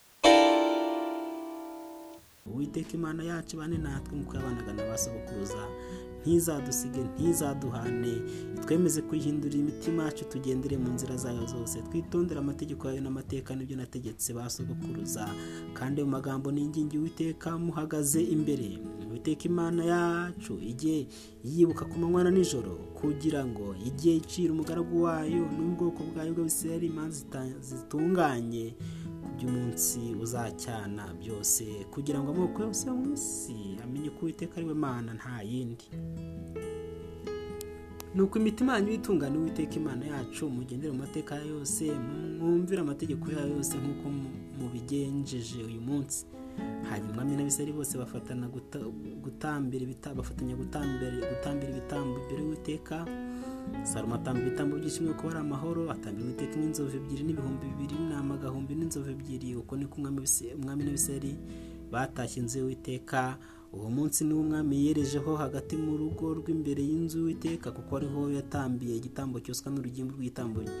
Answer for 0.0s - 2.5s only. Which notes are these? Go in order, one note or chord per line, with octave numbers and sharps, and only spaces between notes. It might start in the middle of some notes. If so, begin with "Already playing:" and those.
D4 E4 F4 G4 A4 A#4